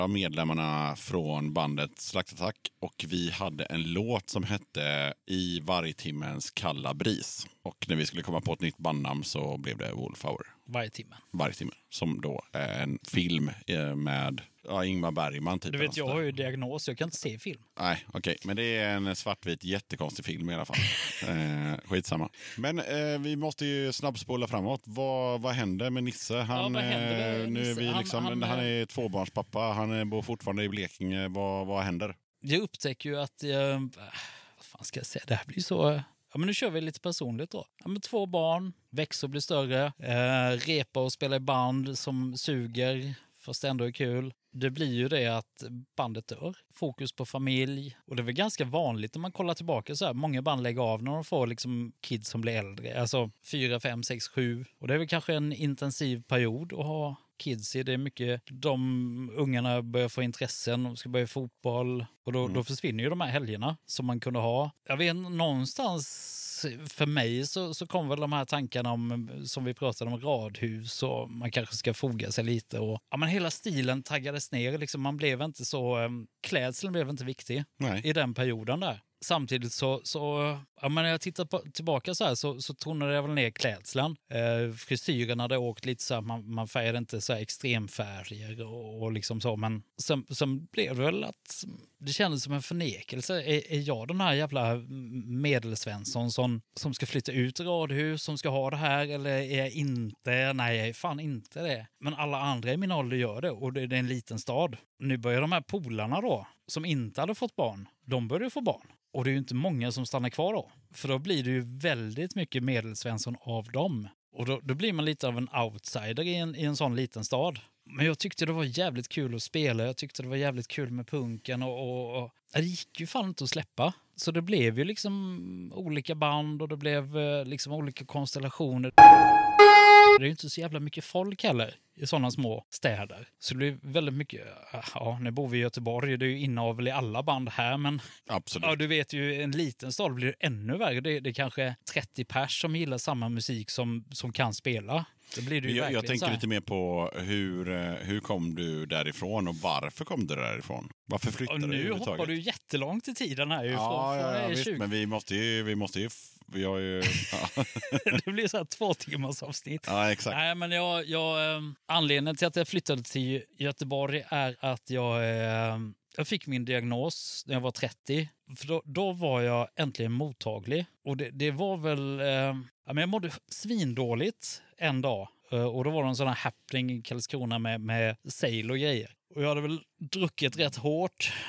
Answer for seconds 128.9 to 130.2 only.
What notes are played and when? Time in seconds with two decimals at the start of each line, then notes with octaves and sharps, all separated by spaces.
128.98 G#5
129.59 G#4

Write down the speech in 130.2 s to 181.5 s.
Det är ju inte så jävla mycket folk heller i sådana små städer. Så det blir väldigt mycket, ja nu bor vi i Göteborg, det är ju inavel i alla band här men Absolut. Ja, du vet ju, en liten stad blir det ännu värre. Det, det är kanske 30 pers som gillar samma musik som, som kan spela. Jag, jag tänker lite mer på hur, eh, hur kom du därifrån och varför kom du därifrån? Varför flyttade Och du nu hoppar du jättelångt i tiden här ju. Ja, ja, ja visst, 20. men vi måste ju... Vi måste ju vi har ju ja. det blir så här två timmars avsnitt. ja, exakt. Nej, men jag, jag, eh, anledningen till att jag flyttade till Göteborg är att jag, eh, jag fick min diagnos när jag var 30. För då, då var jag äntligen mottaglig. Och det, det var väl... Eh, jag mådde svindåligt en dag. Eh, och då var det en sån här happening i Karlskrona med, med sail och grejer. Och jag hade väl druckit rätt hårt,